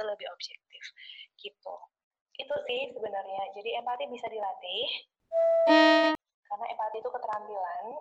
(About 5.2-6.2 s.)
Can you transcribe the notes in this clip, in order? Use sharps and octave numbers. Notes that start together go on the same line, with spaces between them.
E5
D#4